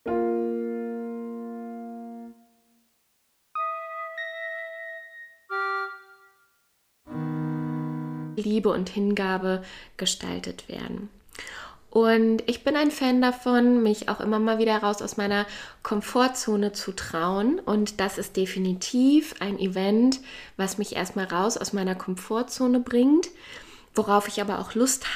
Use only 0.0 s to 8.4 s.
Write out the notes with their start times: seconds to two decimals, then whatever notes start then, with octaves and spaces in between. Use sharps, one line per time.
0.06 A#3 F4
3.55 E5 D#6
4.18 A#6
5.50 G4 D6 F6
7.09 D#3 B3